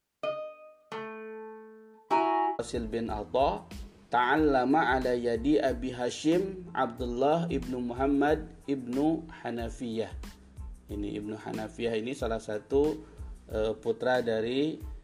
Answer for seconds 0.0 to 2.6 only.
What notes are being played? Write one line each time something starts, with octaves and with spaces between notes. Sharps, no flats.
D#5
A3
E4 F#4 G#5 A#5